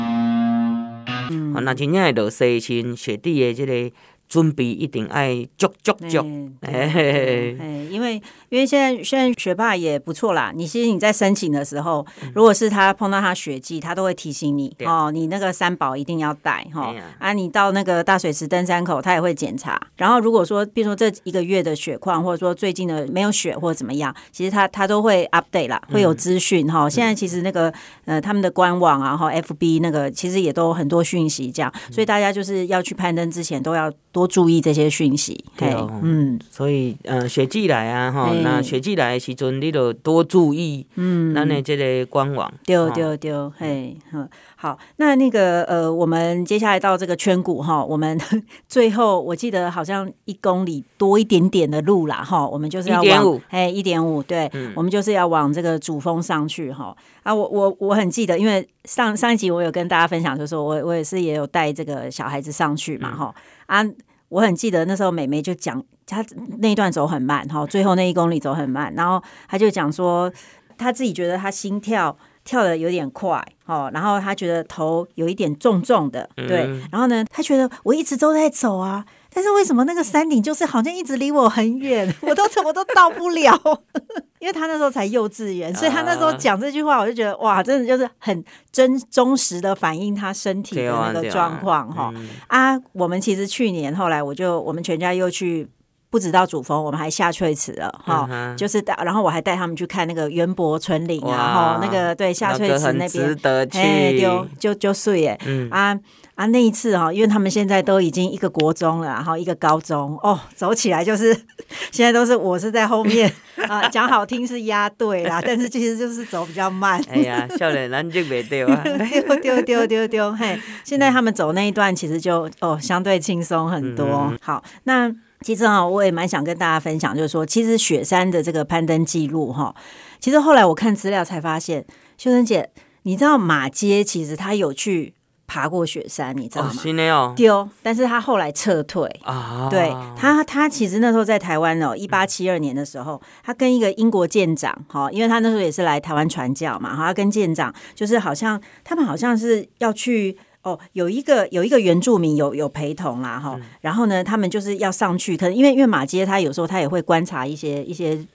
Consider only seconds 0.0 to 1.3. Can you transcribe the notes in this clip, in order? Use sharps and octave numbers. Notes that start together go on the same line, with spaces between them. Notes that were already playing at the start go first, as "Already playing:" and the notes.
Already playing: A#2
B2